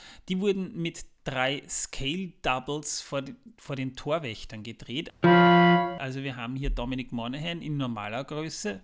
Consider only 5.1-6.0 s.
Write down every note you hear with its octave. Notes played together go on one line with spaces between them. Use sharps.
F3 C#5 F5 B5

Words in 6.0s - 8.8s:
Also wir haben hier Dominic Monaghan in normaler Größe.